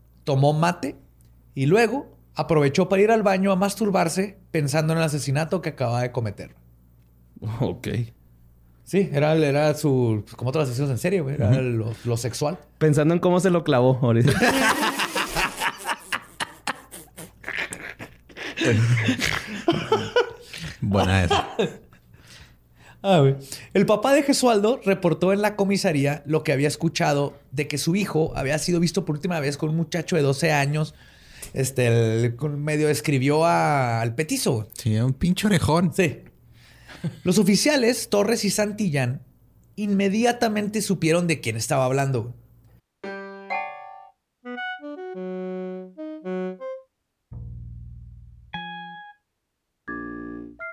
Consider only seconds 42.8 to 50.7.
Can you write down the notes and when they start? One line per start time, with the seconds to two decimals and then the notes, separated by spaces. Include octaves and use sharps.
43.04 G3 G4
43.50 C#5 D5 F#5 G5 A5
44.45 B3
44.57 F#5
44.82 D4
44.97 F#4
45.15 F#3
45.98 D#4
46.24 F#3
46.61 C5
47.32 D#1 A#1
48.54 F3 G#5
49.88 A#1 D6 G#6 A6
50.59 E5 F6 C7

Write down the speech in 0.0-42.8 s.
tomó mate y luego aprovechó para ir al baño a masturbarse pensando en el asesinato que acababa de cometer. Ok. Sí, era, era su... Como los asesinos en serie, güey. Era lo, lo sexual. Pensando en cómo se lo clavó ahorita. Buena esa. Ah, güey. El papá de Gesualdo reportó en la comisaría lo que había escuchado de que su hijo había sido visto por última vez con un muchacho de 12 años. Este, el- medio escribió a- al petizo. güey. Sí, un pinche orejón. Sí. Los oficiales, Torres y Santillán, inmediatamente supieron de quién estaba hablando.